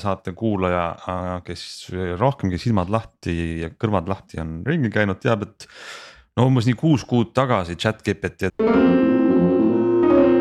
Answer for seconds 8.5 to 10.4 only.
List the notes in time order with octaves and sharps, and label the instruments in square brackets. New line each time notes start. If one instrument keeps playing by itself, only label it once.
[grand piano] A3
A#3
[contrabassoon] F#2 [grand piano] C4
[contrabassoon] F2
F#2
A2
A#2
A2
F#2
F2
F#2
A2
A#2
[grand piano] D#4
C#4
C4